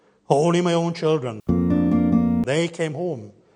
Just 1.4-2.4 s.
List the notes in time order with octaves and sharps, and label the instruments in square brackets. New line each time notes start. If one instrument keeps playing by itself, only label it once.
[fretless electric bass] F2 [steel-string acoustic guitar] A#3
[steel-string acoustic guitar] D4
A#3
A#3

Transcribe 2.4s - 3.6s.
They came home.